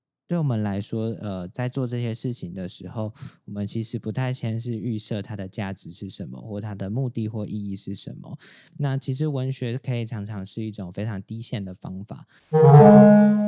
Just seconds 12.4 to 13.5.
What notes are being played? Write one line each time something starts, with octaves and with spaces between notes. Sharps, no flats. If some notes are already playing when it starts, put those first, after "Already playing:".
D#3
C#3
D3
G#3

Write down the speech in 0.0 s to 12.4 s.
对我们来说，呃，在做这些事情的时候，我们其实不太先是预设它的价值是什么，或它的目的或意义是什么。那其实文学可以常常是一种非常低线的方法。